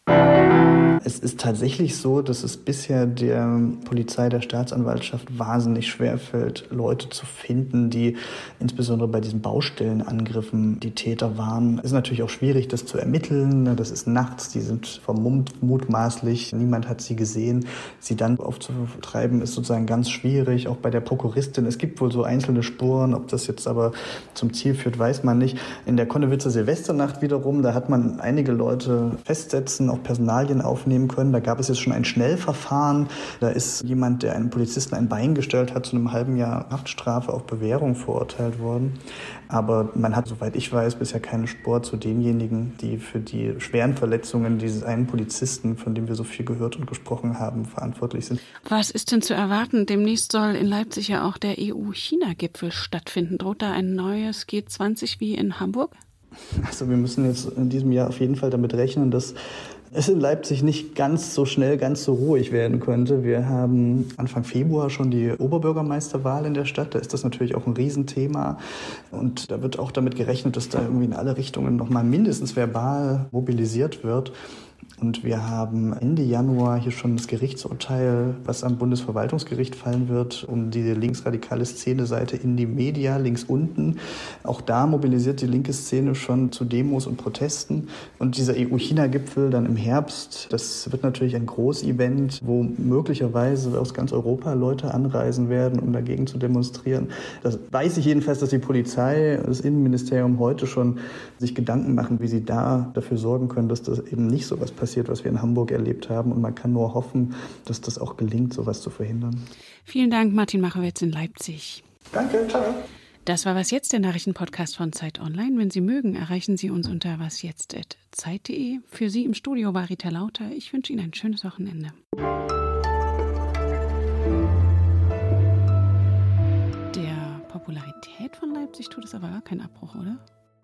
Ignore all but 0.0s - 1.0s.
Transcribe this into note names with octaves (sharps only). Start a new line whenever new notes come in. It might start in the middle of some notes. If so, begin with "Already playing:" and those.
C2 C3 E3 D4
D4
F#4
C2 C3 E3